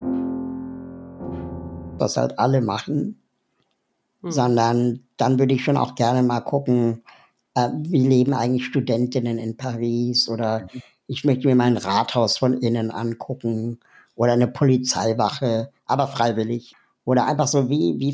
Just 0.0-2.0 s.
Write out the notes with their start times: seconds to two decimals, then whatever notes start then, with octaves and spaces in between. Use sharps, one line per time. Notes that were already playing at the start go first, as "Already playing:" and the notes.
0.01 F1 F2 C3 F3
1.20 F#1 E2 C3 F3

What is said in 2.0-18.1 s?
was halt alle machen. Hm. Sondern dann würde ich schon auch gerne mal gucken, äh, wie leben eigentlich Studentinnen in Paris oder ich möchte mir mal ein Rathaus von innen angucken oder eine Polizeiwache, aber freiwillig. Oder einfach so, wie, wie